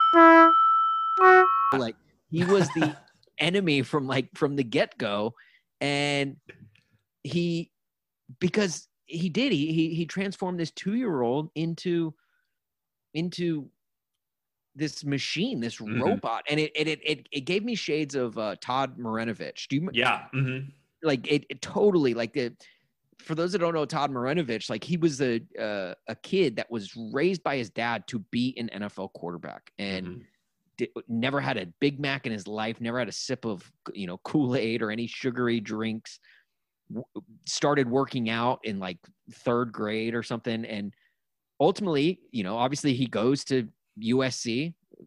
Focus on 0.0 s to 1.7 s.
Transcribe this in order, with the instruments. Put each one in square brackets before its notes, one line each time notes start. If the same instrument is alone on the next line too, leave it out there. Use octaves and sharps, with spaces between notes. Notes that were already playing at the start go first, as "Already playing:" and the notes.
Already playing: [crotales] E6
[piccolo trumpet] E4
[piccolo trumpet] F#4 [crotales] C#6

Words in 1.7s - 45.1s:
know, like he was the enemy from like from the get go, and he because he did. He he he transformed this two year old into into this machine, this Mhm. robot, and it it, it it gave me shades of uh, Todd Marinovich. Do you Yeah. mhm. Like it, it totally like the for those that don't know Todd Marinovich, like he was a uh, a kid that was raised by his dad to be an NFL quarterback and Mhm. di- never had a Big Mac in his life, never had a sip of you know Kool Aid or any sugary drinks. W- started working out in like third grade or something, and ultimately, you know, obviously he goes to USC,